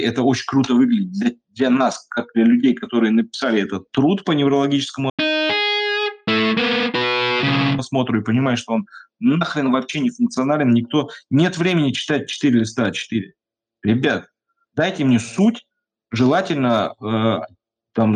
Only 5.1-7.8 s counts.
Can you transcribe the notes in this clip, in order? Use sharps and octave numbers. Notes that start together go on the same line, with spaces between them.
D#4
G#4
A3 E4
A#3 B3
F#4 B4
B1 C#3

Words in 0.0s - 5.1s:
это очень круто выглядит для, для нас, как для людей, которые написали этот труд по неврологическому